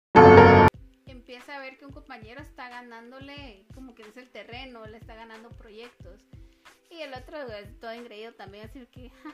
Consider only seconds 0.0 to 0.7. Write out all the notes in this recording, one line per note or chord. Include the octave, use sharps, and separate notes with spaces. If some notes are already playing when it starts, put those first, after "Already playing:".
G1 F2 C#3 F#3 A4
A#4